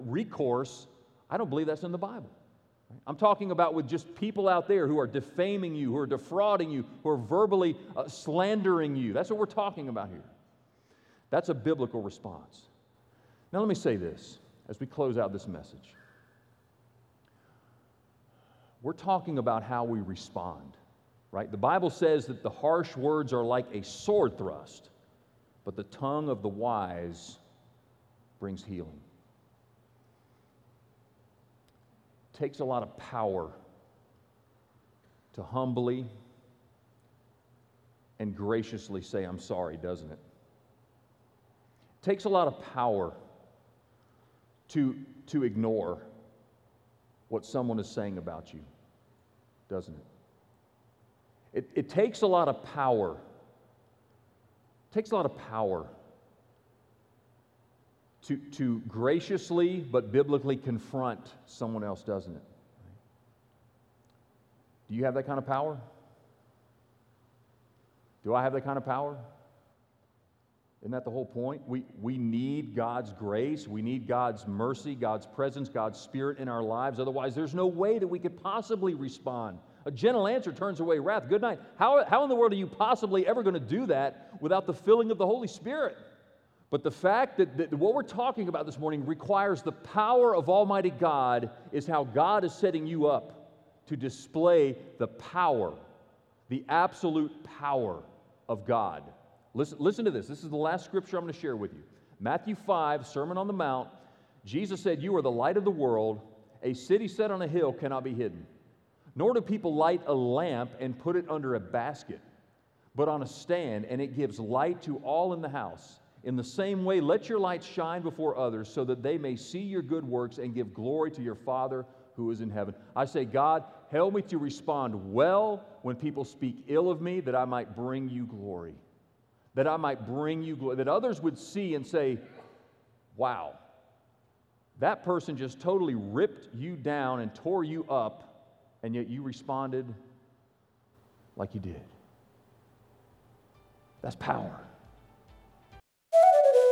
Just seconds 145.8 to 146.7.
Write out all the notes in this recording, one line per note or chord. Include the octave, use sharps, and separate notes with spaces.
E5
F#5
D5
C#5
B4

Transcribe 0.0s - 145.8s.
recourse, I don't believe that's in the Bible. I'm talking about with just people out there who are defaming you, who are defrauding you, who are verbally uh, slandering you. That's what we're talking about here. That's a biblical response. Now, let me say this as we close out this message. We're talking about how we respond right? The Bible says that the harsh words are like a sword thrust, but the tongue of the wise brings healing. It takes a lot of power to humbly and graciously say, I'm sorry, doesn't it? It takes a lot of power to, to ignore what someone is saying about you, doesn't it? It, it takes a lot of power. It takes a lot of power to, to graciously but biblically confront someone else, doesn't it? Do you have that kind of power? Do I have that kind of power? Isn't that the whole point? We, we need God's grace. We need God's mercy, God's presence, God's spirit in our lives. Otherwise, there's no way that we could possibly respond a gentle answer turns away wrath. Good night. How, how in the world are you possibly ever going to do that without the filling of the Holy Spirit? But the fact that, that what we're talking about this morning requires the power of Almighty God is how God is setting you up to display the power, the absolute power of God. Listen, listen to this. This is the last scripture I'm going to share with you. Matthew 5, Sermon on the Mount. Jesus said, You are the light of the world. A city set on a hill cannot be hidden. Nor do people light a lamp and put it under a basket, but on a stand, and it gives light to all in the house. In the same way, let your light shine before others so that they may see your good works and give glory to your Father who is in heaven. I say, God, help me to respond well when people speak ill of me, that I might bring you glory. That I might bring you glory. That others would see and say, wow, that person just totally ripped you down and tore you up and yet you responded like you did. That's power.